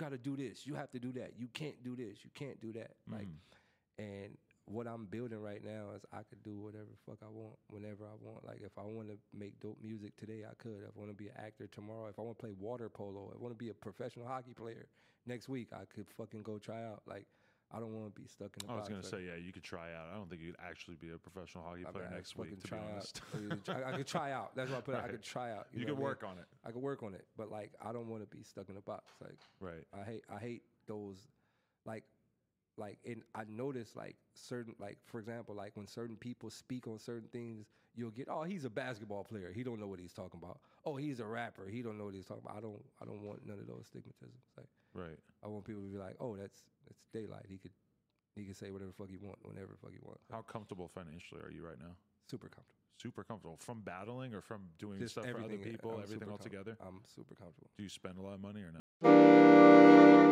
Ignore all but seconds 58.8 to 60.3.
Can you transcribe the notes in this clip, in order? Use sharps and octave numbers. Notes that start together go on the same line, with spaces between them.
E3 G3 A#3 D4